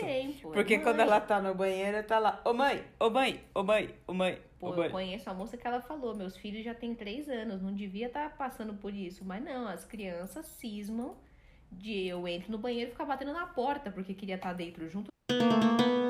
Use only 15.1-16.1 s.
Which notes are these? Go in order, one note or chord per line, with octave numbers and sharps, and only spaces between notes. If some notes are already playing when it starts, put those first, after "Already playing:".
B3
A#3
A3
A#3
B3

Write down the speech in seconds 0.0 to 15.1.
tem tempo. é Porque mãe. quando ela tá no banheiro, tá lá, ô mãe, ô mãe, ô mãe, ô mãe, Pô, ô eu mãe. conheço a moça que ela falou, meus filhos já têm três anos, não devia estar passando por isso. Mas não, as crianças cismam de eu entro no banheiro e ficar batendo na porta porque queria estar dentro junto,